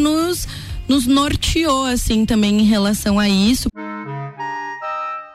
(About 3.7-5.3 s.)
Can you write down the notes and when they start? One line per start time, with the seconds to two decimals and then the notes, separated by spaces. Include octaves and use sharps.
3.76 G#3 D#4 A4
4.05 C#3
4.38 D4 G4 G#5 A#5
4.82 D#5 G5 E6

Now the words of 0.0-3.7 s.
nos nos norteou assim também em relação a isso,